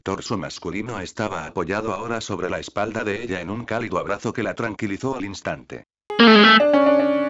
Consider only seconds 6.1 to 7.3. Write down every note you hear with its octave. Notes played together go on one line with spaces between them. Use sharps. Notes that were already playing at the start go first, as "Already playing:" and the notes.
Already playing: G#4
A#3
A3
G#3
A3
D4
C#4
D4
D4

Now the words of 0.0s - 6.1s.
torso masculino estaba apoyado ahora sobre la espalda de ella en un cálido abrazo que la tranquilizó al instante.